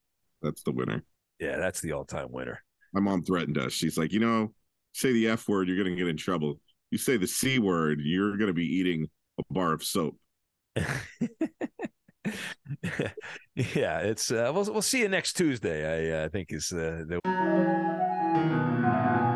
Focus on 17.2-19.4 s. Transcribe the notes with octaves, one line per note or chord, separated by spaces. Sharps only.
F#3 A#5
A#5
E3
D#5
F#3 C#5
G#5
G#5
E5
F#5
G#5
E3
D#3
B2
A#2
G#2 F#5
A#2 E5
B2 F#5
B2 G#5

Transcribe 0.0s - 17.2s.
That's the winner. Yeah, that's the all time winner. My mom threatened us. She's like, you know, say the F word, you're going to get in trouble. You say the C word, you're going to be eating a bar of soap. yeah, it's uh, we'll we'll see you next Tuesday. I uh, think is uh, the